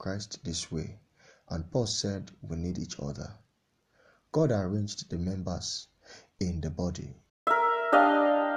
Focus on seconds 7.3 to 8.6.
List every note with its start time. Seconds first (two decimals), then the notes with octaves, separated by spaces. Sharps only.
7.47 A#4 E5
7.92 D4 G4 D#5 F5